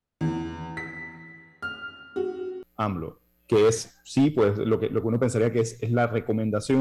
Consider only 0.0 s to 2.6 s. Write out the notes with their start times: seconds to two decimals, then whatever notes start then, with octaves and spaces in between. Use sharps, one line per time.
0.21 E2
0.77 B6
1.62 F6
2.16 F#4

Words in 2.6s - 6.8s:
AMLO que es, sí, pues lo que, lo que uno pensaría que es, es la recomendación,